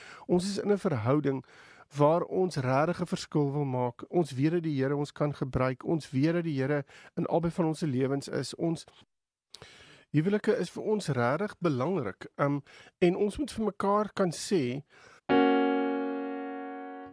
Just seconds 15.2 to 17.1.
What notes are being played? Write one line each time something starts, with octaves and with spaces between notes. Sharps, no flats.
A#3 C#4 F#4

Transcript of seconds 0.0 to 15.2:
Ons is in 'n verhouding waar ons regtig 'n verskil wil maak. Ons weet dat die Here ons kan gebruik. Ons weet dat die Here in albei van ons se lewens is. Ons huwelike is vir ons regtig belangrik. Um en ons moet vir mekaar kan sê